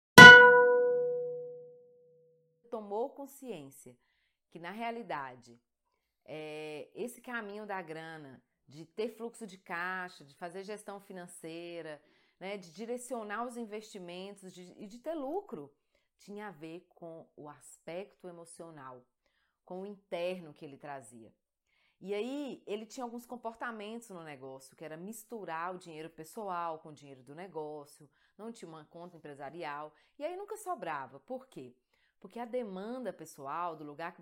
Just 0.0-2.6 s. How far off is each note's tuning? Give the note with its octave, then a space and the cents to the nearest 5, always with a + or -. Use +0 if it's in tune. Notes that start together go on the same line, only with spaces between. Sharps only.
B4 -10 F#5 -40 B5 +0